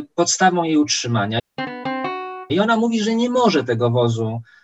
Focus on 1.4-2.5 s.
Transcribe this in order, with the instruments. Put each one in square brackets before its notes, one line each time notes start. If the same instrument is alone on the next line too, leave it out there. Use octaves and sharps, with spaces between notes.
[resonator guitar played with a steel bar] C4
B3
C4
F#4